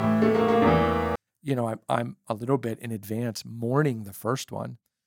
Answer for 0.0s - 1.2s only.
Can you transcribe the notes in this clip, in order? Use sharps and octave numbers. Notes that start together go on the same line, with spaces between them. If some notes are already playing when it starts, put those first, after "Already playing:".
Already playing: A2 E3 E4 G4
A3
A#3
A#3
E2
E3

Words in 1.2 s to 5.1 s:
you know, I'm, I'm a little bit in advance mourning the first one,